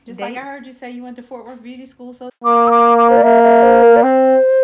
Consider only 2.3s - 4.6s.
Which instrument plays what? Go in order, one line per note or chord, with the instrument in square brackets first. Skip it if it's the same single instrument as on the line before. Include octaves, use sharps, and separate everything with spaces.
[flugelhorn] A#3 [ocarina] D6
[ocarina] E6
D6
D6
C5
D5
[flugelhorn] A#3 [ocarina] E5
[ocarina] E5
C5
A#4
D5
[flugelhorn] C4 [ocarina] C5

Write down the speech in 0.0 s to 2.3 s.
Just They- like I heard you say you went to Fort Worth Beauty School, so